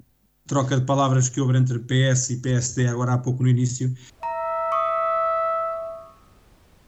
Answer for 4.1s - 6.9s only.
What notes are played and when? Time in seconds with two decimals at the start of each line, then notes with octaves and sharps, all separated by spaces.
4.23 E5 A#5
4.72 C#6 D#6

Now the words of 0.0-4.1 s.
troca de palavras que houve entre PS e PSD agora há pouco no início,